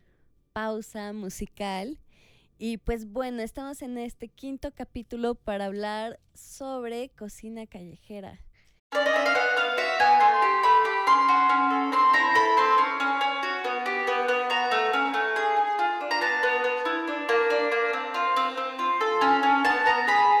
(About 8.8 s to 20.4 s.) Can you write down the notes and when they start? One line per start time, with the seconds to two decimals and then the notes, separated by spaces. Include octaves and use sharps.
8.92 C#4 D5
9.06 D#5
9.13 C#4 E5
9.26 F5
9.35 B3 F#5
9.56 B3 F5
9.77 F#4 E5
10.00 B3 G#5
10.20 A3 C6
10.42 G4
10.63 A3 B5
10.85 G4
11.07 C#4 C6
11.29 F#4
11.49 C#4
11.70 A4
11.92 C4 C6
12.13 E4 A#5
12.35 A4 B5
12.57 C4 C6
12.78 C#4
13.00 C#4
13.21 C#4
13.43 F#4
13.64 B3
13.86 G4
14.07 B3
14.28 B3
14.50 F#4 A#5
14.71 A3
14.93 C#4
15.14 A3
15.36 G#4
15.57 G#4
15.79 F4
16.01 D4
16.11 A#5
16.21 B3 A5
16.43 B3
16.64 B3
16.85 E4
17.08 D4
17.29 A#3
17.50 D4
17.72 A#3
17.93 C4
18.14 F4
18.36 C4
18.57 C4
18.79 F4
19.01 A4
19.21 C#4
19.43 C#4
19.65 B3 A5
19.86 B3 A#5
20.07 G#4 B5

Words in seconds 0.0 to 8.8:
pausa musical. Y pues bueno, estamos en este quinto capítulo para hablar sobre cocina callejera.